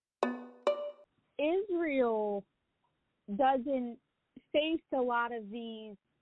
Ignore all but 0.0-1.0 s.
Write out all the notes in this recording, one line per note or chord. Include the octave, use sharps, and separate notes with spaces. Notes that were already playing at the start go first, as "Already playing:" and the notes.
B3
D5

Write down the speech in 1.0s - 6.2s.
Israel doesn't face a lot of these